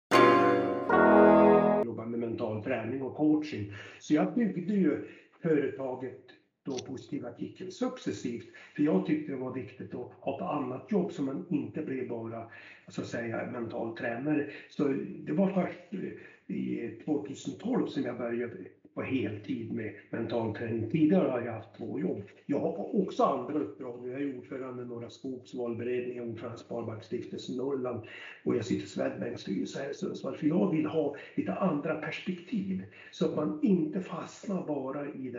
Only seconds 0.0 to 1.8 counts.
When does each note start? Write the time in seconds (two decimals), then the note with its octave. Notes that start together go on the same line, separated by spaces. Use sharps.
0.11 G2 B2 C#4 F4 F5
0.89 E2 G#3 F#4 A#4